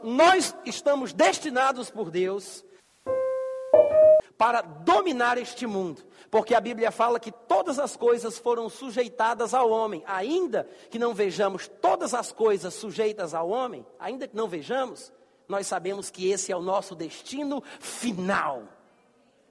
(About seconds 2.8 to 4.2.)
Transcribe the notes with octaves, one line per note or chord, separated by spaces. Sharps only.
C5
D5
D#5
D#5